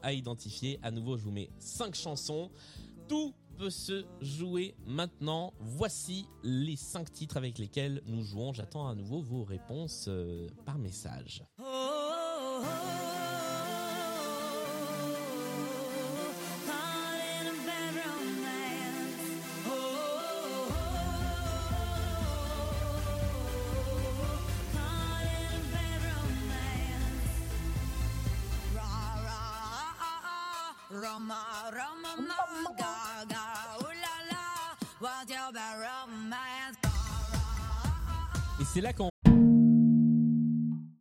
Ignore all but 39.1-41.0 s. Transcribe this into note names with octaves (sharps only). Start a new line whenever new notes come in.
D#3 A#3